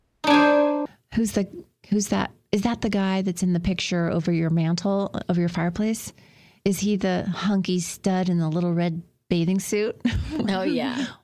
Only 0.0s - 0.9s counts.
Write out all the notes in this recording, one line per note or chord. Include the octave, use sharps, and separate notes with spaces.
D4 D#4 C5 G#5